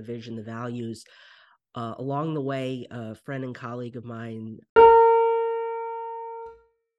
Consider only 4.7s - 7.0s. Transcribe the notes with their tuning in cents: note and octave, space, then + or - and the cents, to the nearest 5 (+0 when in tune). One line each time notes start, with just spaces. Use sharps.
A#4 -30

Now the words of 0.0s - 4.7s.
vision, the values. Uh, along the way, a friend and colleague of mine